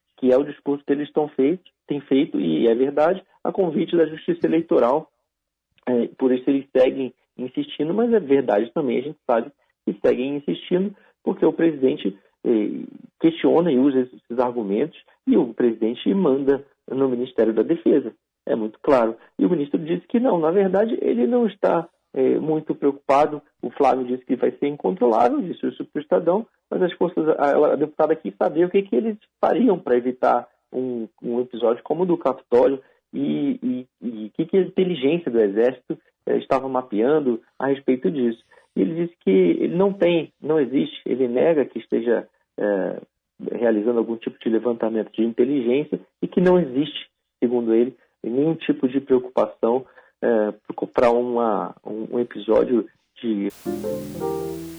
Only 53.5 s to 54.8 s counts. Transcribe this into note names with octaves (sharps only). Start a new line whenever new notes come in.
E1 D4 F4
A4 C5
D3
E2
G4 A#4
E3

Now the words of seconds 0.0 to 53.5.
que é o discurso que eles estão feito, têm feito, e é verdade, a convite da Justiça Eleitoral. É, por isso eles seguem insistindo, mas é verdade também, a gente sabe que seguem insistindo, porque o presidente é, questiona e usa esses argumentos, e o presidente manda no Ministério da Defesa. É muito claro. E o ministro disse que não, na verdade, ele não está é, muito preocupado. O Flávio disse que vai ser incontrolável, disse isso para o Estadão, mas as forças, a, a deputada quis saber o que, que eles fariam para evitar um, um, episódio como o do Capitólio e o que, que a inteligência do Exército é, estava mapeando a respeito disso. E ele disse que ele não tem, não existe, ele nega que esteja é, realizando algum tipo de levantamento de inteligência e que não existe, segundo ele, nenhum tipo de preocupação é, para um, um episódio de